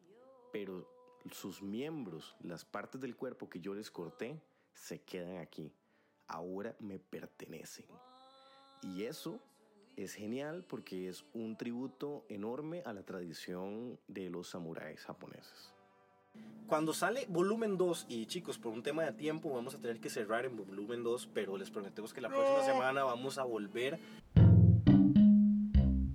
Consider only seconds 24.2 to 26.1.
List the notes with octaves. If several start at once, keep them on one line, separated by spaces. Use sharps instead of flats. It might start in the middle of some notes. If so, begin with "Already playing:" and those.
F#2 A2 D#3 F3
C3 G3 C#4 D4
G#3
C2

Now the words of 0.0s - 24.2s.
pero sus miembros, las partes del cuerpo que yo les corté, se quedan aquí. Ahora me pertenecen. Y eso es genial porque es un tributo enorme a la tradición de los samuráis japoneses. Cuando sale volumen 2, y chicos, por un tema de tiempo vamos a tener que cerrar en volumen 2, pero les prometemos que la próxima semana vamos a volver